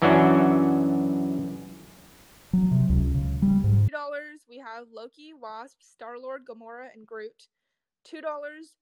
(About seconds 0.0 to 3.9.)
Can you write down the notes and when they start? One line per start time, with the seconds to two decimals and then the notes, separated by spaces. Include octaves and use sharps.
0.02 F#2 E3 C#4 D4 F#4
2.53 F#3
2.71 C3
2.89 C#2
3.14 C#3
3.42 G3
3.64 G#2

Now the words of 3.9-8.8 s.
dollars we have Loki, Wasp, Star Lord, Gamora, and Groot. Two dollars